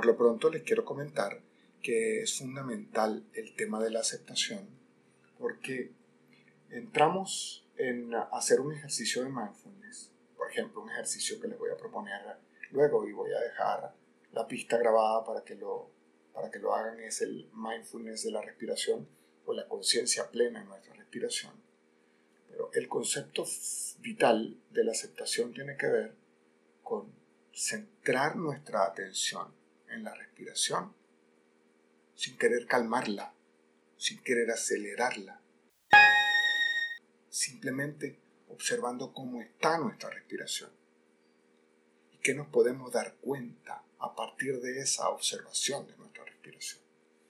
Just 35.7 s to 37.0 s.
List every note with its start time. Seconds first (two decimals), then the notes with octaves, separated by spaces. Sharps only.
35.93 G#5 A#6